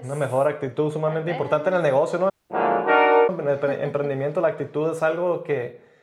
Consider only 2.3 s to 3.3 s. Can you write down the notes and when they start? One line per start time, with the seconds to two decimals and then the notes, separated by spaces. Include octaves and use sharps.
2.51 A2 D3 F3 F#3 G#3 A#3
2.86 D4 D#4 F#4 A#4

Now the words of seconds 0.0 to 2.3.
Una mejor actitud sumamente importante en el negocio, ¿no?